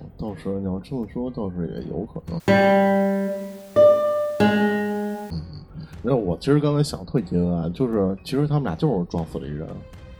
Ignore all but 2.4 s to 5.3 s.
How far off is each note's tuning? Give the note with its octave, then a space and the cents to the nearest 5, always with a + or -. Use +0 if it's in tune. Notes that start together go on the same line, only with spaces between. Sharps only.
G3 +5
D5 +20
G#3 -5